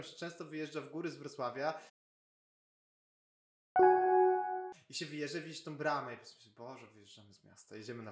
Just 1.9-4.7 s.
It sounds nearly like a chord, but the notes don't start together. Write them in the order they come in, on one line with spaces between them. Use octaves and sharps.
F#5 F#4 G#5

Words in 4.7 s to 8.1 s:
i się wyjeżdża, widzisz tą bramę i po prostu Boże, wyjeżdżamy z miasta, jedziemy na